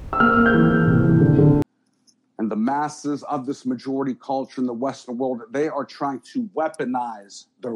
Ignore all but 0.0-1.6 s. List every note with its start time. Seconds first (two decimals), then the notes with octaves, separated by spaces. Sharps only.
0.13 E6
0.20 A#3 F6
0.37 A#3
0.46 G6
0.54 E3
0.70 E3
0.87 C3
1.04 E3
1.21 D3
1.38 D3